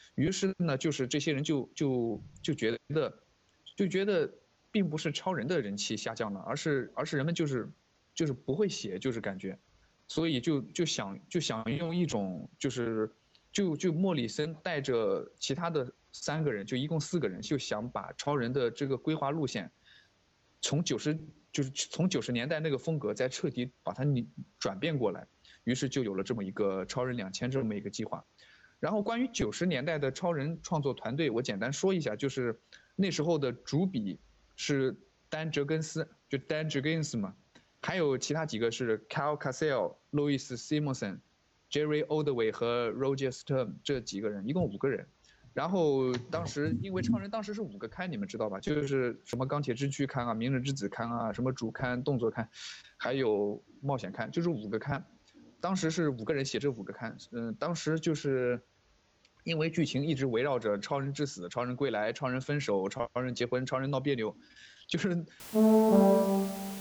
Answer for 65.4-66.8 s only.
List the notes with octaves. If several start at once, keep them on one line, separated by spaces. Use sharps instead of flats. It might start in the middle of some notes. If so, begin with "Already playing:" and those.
A3
G3